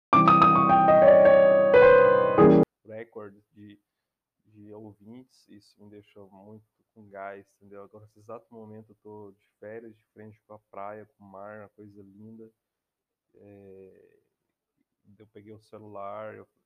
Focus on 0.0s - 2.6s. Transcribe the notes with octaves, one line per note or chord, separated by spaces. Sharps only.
E3 G3 C4 D6
D#6
D#6
C#6
G5
D#5
C#5
D5
C#5
B4
C5
E3 G3 A#3 C#4 G#4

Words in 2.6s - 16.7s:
recorde de, de ouvintes, isso me deixa muito com gás, entendeu? Agora, nesse exato momento, eu tô de férias, de frente com a praia, com o mar, uma coisa linda. É... Eu peguei o celular, eu